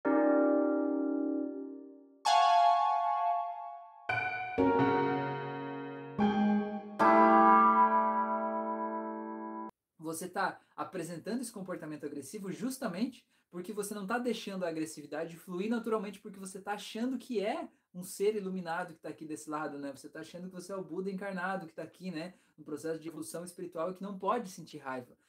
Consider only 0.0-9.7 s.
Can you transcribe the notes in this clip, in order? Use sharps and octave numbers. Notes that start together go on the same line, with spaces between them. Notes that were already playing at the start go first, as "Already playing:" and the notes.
C#4 D#4 F4 G4 A#4 D5
F5 F#5 G#5 A5 C#6
F#5 F#6 D7
C#4 F#4 A#4
C#3 F#5
G#3 G#4 G5 C#6
G3 A3 E4